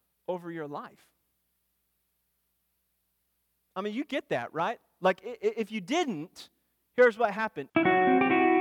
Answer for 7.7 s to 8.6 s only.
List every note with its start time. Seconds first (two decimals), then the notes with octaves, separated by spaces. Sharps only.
7.76 E4
7.85 F#3 F#4
8.07 C4
8.21 G4
8.30 E4 F#4